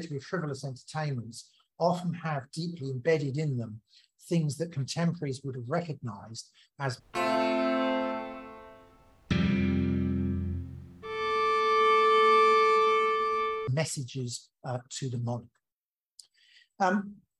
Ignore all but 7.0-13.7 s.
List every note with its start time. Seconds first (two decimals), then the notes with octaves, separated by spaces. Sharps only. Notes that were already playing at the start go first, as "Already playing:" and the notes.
7.15 A3 C4 F4 A4 E5
9.30 F2 C3 G3
11.07 A4 D6